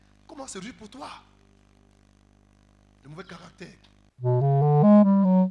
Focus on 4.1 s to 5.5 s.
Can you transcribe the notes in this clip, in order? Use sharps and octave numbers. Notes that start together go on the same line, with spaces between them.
B2
C#3
D3
G#3
G3
F#3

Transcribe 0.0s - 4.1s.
comment se réjouir pour toi? Le mauvais caractère,